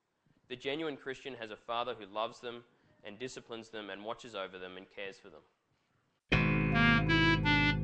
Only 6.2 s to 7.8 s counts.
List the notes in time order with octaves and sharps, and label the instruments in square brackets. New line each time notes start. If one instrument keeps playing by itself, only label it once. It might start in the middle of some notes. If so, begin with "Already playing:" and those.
[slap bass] G#1 G#2 B2
[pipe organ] A#3
E4
D4